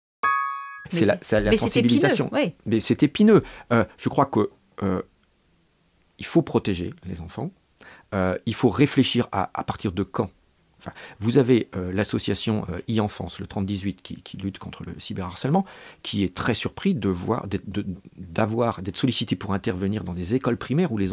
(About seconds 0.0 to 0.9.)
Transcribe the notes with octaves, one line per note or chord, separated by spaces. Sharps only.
C#6 D#6 G#6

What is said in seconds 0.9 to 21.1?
c'est la, la sensibilisation. Mais c'est épineux. je crois que il faut protéger les enfants. il faut réfléchir à, à partir de quand vous avez euh, l'association euh, e-enfance, le 3018, qui, qui, lutte contre le cyberharcèlement, qui est très surpris d'avoir, d'être sollicité pour intervenir dans des écoles primaires où les